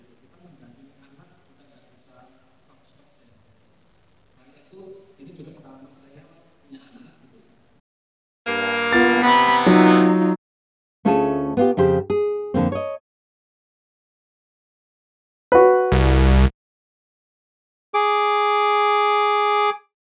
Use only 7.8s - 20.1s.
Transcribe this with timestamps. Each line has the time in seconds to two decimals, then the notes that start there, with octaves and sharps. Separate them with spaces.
8.47 G2 A#3
8.93 B3 F4 A6
9.24 C3 E3 B3 B5
9.66 F#3 D#4 F4
11.05 D2 A3 C#4 F4 G#4 A5
11.57 B3 F4 G4
11.77 F2 C#3 G4 C5
12.10 G#4
12.54 F2 D3 A#3 C4
12.72 C#5 D#5
15.52 F#4 B4
15.92 C2
17.94 G#4 D6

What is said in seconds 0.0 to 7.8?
kita mendampingi anak kita nggak bisa 100% karena itu ini juga pengalaman saya punya anak gitu